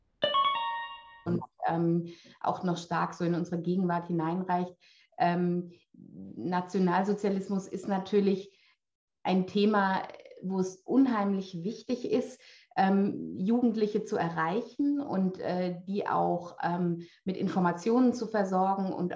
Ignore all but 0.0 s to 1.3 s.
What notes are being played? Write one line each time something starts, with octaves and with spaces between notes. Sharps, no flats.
D5
C#6
C#6
A#5